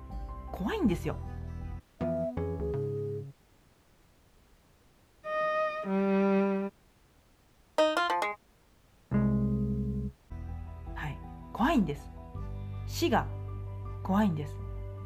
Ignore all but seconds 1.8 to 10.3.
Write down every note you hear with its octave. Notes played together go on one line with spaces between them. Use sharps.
F2 E3 F3 B3 E5
F2 E3 C#4 G#4
D2 G#4
G#2 C#3
D#5
G3
D#4
F4
F3
G#3
C2 G#3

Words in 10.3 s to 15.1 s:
はい怖いんです。死が怖いんです。